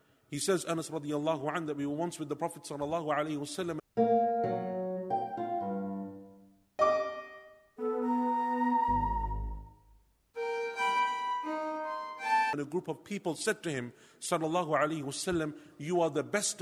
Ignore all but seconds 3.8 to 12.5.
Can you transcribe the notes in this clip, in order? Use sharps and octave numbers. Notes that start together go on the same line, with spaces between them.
A#3
F#3
G5
F4
G2
D#5 D6
B3 A4
A#5
G#1
A#4 G5
G5 B5
B5
D#4
C6
G5 A5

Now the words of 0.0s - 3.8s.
he says, Anas radiallahu an, that we were once with the Prophet sallallahu alayhi wasallam